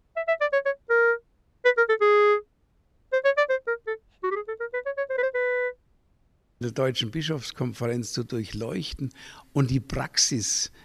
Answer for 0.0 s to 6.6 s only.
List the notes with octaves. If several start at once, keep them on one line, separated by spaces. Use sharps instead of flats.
E5
E5
D5
C#5
C#5
A#4
B4
A#4
A4
G#4
C5
C#5
D5
C5
A#4
A4
F#4
G4
G#4
A4
A#4
B4
C#5
C#5
C5
B4
C5
B4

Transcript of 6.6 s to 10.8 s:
der Deutschen Bischofskonferenz zu durchleuchten und die Praxis